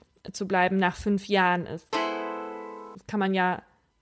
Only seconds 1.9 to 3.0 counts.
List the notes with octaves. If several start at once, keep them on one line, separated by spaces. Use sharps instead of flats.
G#3 B3 E4 A4 C5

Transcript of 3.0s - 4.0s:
Das kann man ja